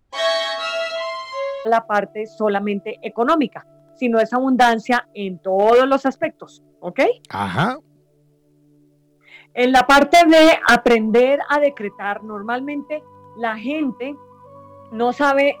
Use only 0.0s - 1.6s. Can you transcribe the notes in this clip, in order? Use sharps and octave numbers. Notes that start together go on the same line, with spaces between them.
E5 G#5 C#6 G6 G#6 A#6
E5 E6 F6
C6
C#5